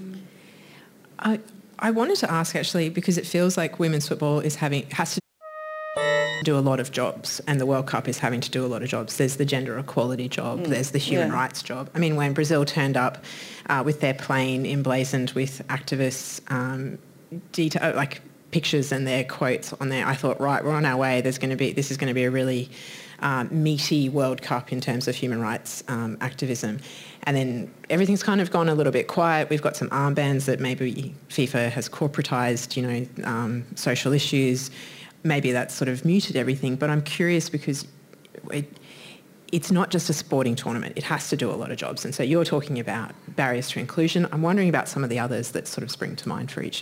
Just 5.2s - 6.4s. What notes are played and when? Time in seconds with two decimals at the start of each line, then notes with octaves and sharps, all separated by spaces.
5.43 D#5
5.97 D#3 A4 D5 B5 A#6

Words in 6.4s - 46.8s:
do a lot of jobs and the World Cup is having to do a lot of jobs. There's the gender equality job, mm. there's the human yeah. rights job. I mean, when Brazil turned up uh, with their plane emblazoned with activists um, detail like pictures and their quotes on there, I thought, right, we're on our way. There's going to be this is going to be a really um, meaty World Cup in terms of human rights um, activism. And then everything's kind of gone a little bit quiet. We've got some armbands that maybe FIFA has corporatized, you know, um, social issues. Maybe that's sort of muted everything. But I'm curious because it, it's not just a sporting tournament. It has to do a lot of jobs. And so you're talking about barriers to inclusion. I'm wondering about some of the others that sort of spring to mind for each